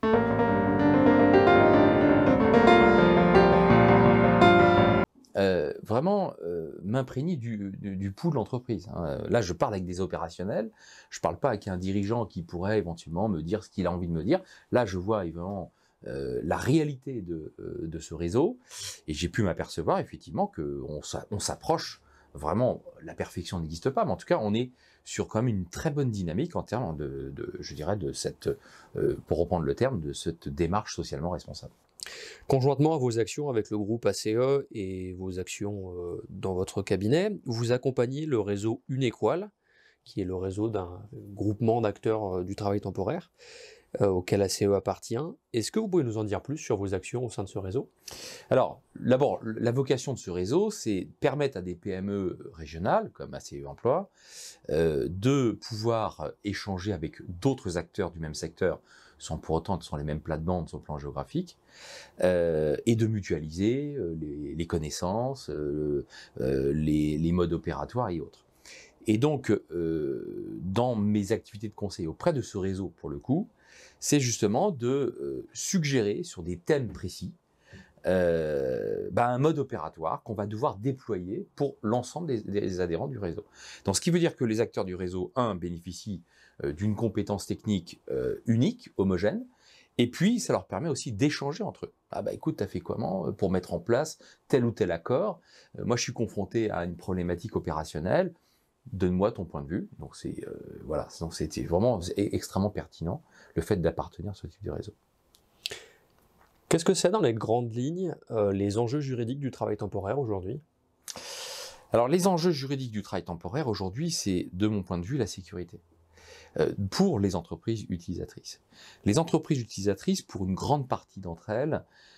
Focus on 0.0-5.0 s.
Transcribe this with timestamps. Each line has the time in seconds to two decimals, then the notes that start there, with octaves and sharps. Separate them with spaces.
0.03 A3
0.13 A1 A#3
0.30 A1
0.39 A#3
0.48 G2
0.67 D3
0.79 D4
0.84 D3
0.94 C4
1.03 D3 A#3
1.19 G2 A#3
1.34 G4
1.37 D3
1.47 F4
1.55 A1 D#4
1.73 A1 D4
1.91 D3
2.01 D4
2.09 A1
2.26 C2 C4
2.40 A3
2.45 C2
2.54 A#3
2.62 C2 F4
2.80 C2
2.98 F3
3.17 F3
3.34 C2 G4
3.52 F3
3.70 A#2
3.88 C2
4.05 A#2
4.24 F3
4.41 G2 F4
4.59 G3
4.77 A1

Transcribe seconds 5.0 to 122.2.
euh, vraiment euh, m'imprégner du, du, du pouls de l'entreprise. Hein. Là, je parle avec des opérationnels, je parle pas avec un dirigeant qui pourrait éventuellement me dire ce qu'il a envie de me dire. Là, je vois évidemment euh, la réalité de, euh, de ce réseau, et j'ai pu m'apercevoir effectivement que on s'approche vraiment. La perfection n'existe pas, mais en tout cas, on est sur quand même une très bonne dynamique en termes de, de je dirais, de cette, euh, pour reprendre le terme, de cette démarche socialement responsable. Conjointement à vos actions avec le groupe ACE et vos actions euh, dans votre cabinet, vous accompagnez le réseau Unequal, qui est le réseau d'un groupement d'acteurs euh, du travail temporaire euh, auquel ACE appartient. Est-ce que vous pouvez nous en dire plus sur vos actions au sein de ce réseau? Alors, d'abord, la vocation de ce réseau, c'est permettre à des PME régionales, comme ACE Emploi, de pouvoir échanger avec d'autres acteurs du même secteur sans pour autant être sur les mêmes plates-bandes sur le plan géographique, euh, et de mutualiser euh, les, connaissances, euh, euh, les, modes opératoires et autres. Et donc, euh, dans mes activités de conseil auprès de ce réseau, pour le coup, c'est justement de suggérer sur des thèmes précis euh, bah, un mode opératoire qu'on va devoir déployer pour l'ensemble des, des, adhérents du réseau. Donc, ce qui veut dire que les acteurs du réseau, un, bénéficient euh, d'une compétence technique euh, unique, homogène, et puis ça leur permet aussi d'échanger entre eux. Ah bah écoute, t'as fait comment euh, pour mettre en place tel ou tel accord? Moi, je suis confronté à une problématique opérationnelle. Donne-moi ton point de vue. Donc c'est voilà, donc c'était vraiment extrêmement pertinent le fait d'appartenir à ce type de réseau. Qu'est-ce que c'est dans les grandes lignes euh, les enjeux juridiques du travail temporaire aujourd'hui? Alors les enjeux juridiques du travail temporaire aujourd'hui, c'est de mon point de vue la sécurité euh, pour les entreprises utilisatrices. Les entreprises utilisatrices, pour une grande partie d'entre elles,